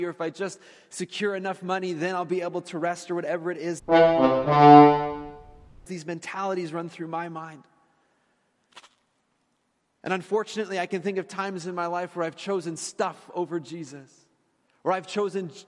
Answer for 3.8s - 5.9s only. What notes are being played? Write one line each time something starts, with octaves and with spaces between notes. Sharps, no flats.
E3
C3
D3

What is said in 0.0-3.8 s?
Or if I just secure enough money, then I'll be able to rest or whatever it is.